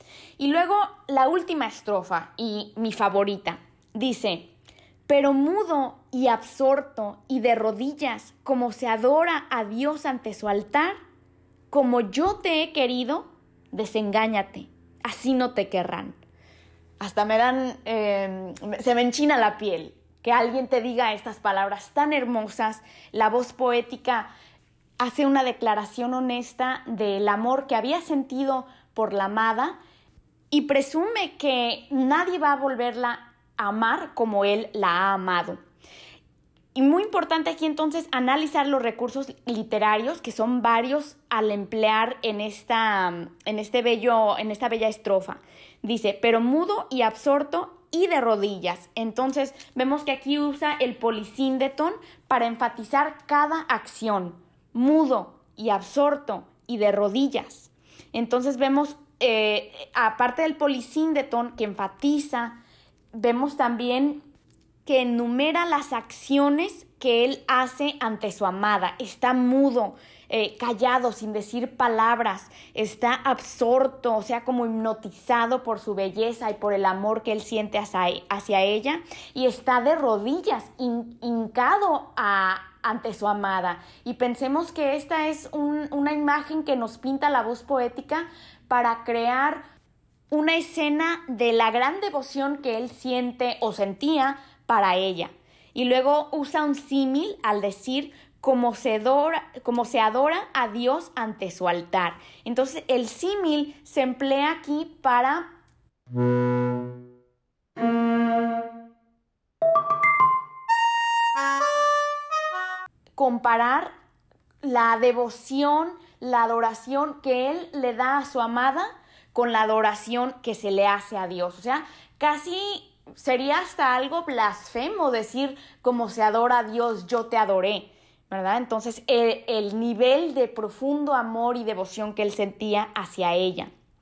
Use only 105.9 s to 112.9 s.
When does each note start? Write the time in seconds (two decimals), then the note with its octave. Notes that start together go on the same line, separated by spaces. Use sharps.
106.10 B2
107.78 A#3
109.62 E5
109.75 D6
109.90 D6
110.03 C7
110.20 C6
110.69 A#5
111.36 C#4
111.60 D5
112.31 D#5
112.53 F#4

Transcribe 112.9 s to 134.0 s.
comparar la devoción, la adoración que él le da a su amada con la adoración que se le hace a Dios. O sea, casi sería hasta algo blasfemo decir como se adora a Dios, yo te adoré, ¿verdad? Entonces, el, nivel de profundo amor y devoción que él sentía hacia ella.